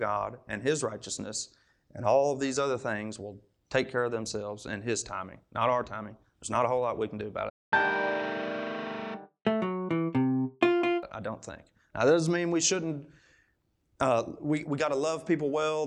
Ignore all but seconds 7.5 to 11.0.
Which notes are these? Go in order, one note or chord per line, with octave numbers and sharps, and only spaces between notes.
D3 D#3 G3 A3 A#4 A5 G6
A3
F#3
E3
C3
F4
F4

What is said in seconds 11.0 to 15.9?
it, I don't think. Now, that doesn't mean we shouldn't. Uh, we we got to love people well